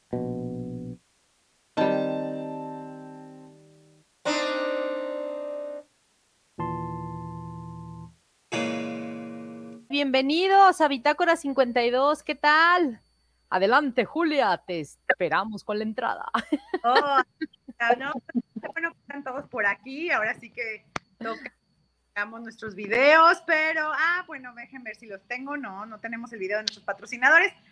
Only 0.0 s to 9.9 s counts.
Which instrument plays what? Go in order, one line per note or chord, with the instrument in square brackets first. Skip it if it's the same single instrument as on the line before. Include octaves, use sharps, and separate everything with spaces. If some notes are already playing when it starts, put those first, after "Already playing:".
[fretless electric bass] A#1 B2
[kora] D#3 G3 [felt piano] C4 A5
[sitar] C4 D4 D#4
[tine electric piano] D#2 A#2 E3 A5 C6
[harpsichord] A#2 C#3 E3 G#3 A#3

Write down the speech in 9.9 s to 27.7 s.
Bienvenidos a Bitácora 52. ¿Qué tal? Adelante, Julia. Te esperamos con la entrada. Oh, no, bueno, están todos por aquí. Ahora sí que tocamos nuestros videos, pero, ah, bueno, dejen ver si los tengo. No, no tenemos el video de nuestros patrocinadores.